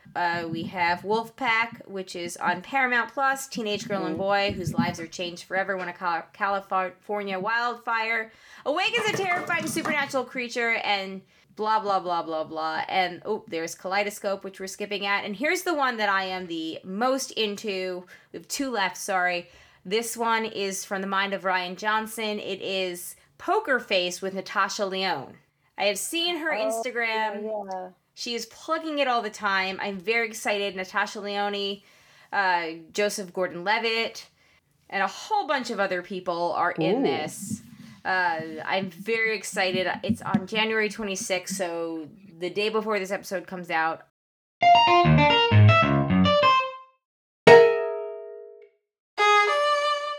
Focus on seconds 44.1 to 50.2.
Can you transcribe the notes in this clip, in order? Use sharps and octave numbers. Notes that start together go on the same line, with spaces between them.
F5
A#5
F4
D#2
D4
A#4
G#2
E5
C#2
F#2
D5
C5
G#4 A#4 E5 F#5
G#4
D5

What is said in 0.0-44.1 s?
uh, we have Wolfpack, which is on Paramount Plus. Teenage girl and boy whose lives are changed forever when a California wildfire awakens a terrifying supernatural creature and blah blah blah blah blah. And oh, there's Kaleidoscope, which we're skipping at. And here's the one that I am the most into. We have two left. Sorry. This one is from the mind of Rian Johnson. It is Poker Face with Natasha Lyonne. I have seen her Instagram. Oh, yeah. She is plugging it all the time. I'm very excited. Natasha Lyonne, uh, Joseph Gordon Levitt, and a whole bunch of other people are in Ooh. this. Uh, I'm very excited. It's on January 26th, so the day before this episode comes out.